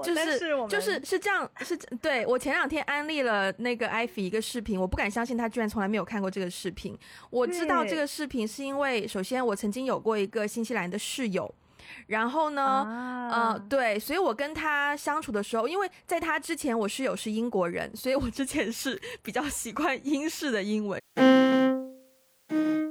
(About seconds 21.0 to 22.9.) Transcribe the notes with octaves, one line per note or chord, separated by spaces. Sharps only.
C4
D#4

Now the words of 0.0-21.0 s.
就是我们就是是这样，是对我前两天安利了那个艾菲一个视频，我不敢相信他居然从来没有看过这个视频。我知道这个视频是因为，首先我曾经有过一个新西兰的室友。然后呢，呃，对，所以我跟他相处的时候，因为在他之前我室友是英国人，所以我之前是 比较习惯英式的英文。